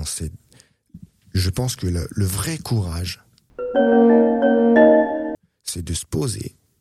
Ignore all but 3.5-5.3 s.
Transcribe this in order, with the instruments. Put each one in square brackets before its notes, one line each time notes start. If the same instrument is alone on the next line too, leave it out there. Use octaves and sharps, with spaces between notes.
[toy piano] B4
[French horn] A#3 [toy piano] C#4 C#5
[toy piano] C#4 C#5
D#4 D#5
[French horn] A#3 [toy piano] C#4 C#5
[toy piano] D#4 D#5